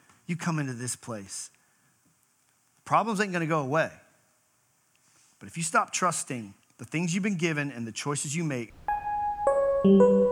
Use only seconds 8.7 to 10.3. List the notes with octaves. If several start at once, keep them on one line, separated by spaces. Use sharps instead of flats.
G#5
C#5
G3
B4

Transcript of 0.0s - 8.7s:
you come into this place. Problems ain't gonna go away. But if you stop trusting the things you've been given and the choices you make